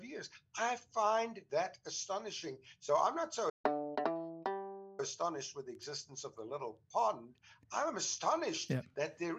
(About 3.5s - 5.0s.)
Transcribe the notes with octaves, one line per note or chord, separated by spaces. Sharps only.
D3
D3
E3
G3